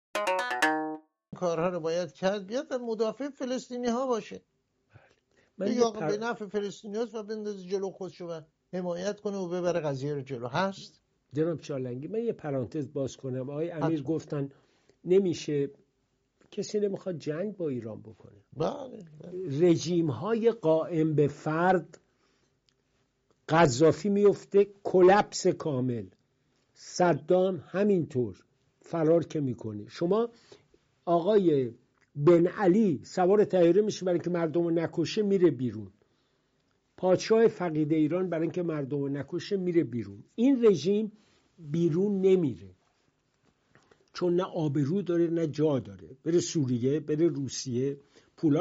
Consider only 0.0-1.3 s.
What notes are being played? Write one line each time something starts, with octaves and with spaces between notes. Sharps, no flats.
G#3
F#3
B3
B2
D#3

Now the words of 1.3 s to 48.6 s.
کارها رو باید کرد؟ بیاد و مدافع فلسطینی ها باشه. یه آقا پر- به نفع فلسطینی هاست و بندازه جلو خودشو و حمایت کنه و ببره قضیه رو جلو. هست جناب چالنگی من یه پرانتز باز کنم. آقای امیر حتما. گفتن نمیشه کسی نمی‌خواد جنگ با ایران بکنه. بله بله. رژیم های قائم به فرد قذافی میفته کلپس کامل. صدام همینطور فرار که می‌کنه. شما آقای بن علی سوار تیاره میشه برای اینکه مردم رو نکشه میره بیرون. پادشاه فقید ایران برای اینکه مردم رو نکشه میره بیرون. این رژیم بیرون نمیره. چون نه آبرو داره نه جا داره. بره سوریه بره روسیه پولا